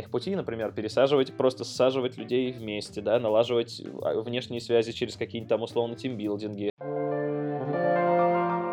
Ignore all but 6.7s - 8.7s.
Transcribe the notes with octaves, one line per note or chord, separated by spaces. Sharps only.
D3 C5 F5
C5 F5
D5
C3
D3
F3 D5
D5
C5 F5
F5 A#5
A#5 D6
C6 F6
A#5 D6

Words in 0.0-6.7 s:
их пути, например, пересаживать, просто саживать людей вместе, да, налаживать а, внешние связи через какие-нибудь там условно тимбилдинги,